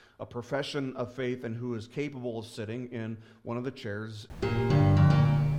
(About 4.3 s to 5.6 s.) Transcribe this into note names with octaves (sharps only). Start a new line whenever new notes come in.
A#2 G4
G2 D3
F2 D3
A#2